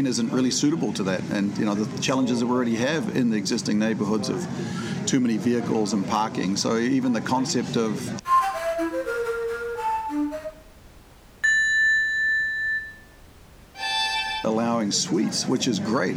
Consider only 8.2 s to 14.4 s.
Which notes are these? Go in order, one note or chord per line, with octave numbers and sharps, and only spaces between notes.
C6
G5
E5
E4
C5
A#4
A#4
A#4
A5
D4
D#5
A6
G5 A5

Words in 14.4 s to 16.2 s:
allowing suites, which is great,